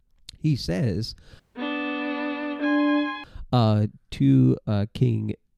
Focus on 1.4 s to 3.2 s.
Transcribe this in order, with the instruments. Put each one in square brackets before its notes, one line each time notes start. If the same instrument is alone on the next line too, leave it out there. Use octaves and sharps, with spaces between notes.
[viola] B3 D4
[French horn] D4 [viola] G#5 C6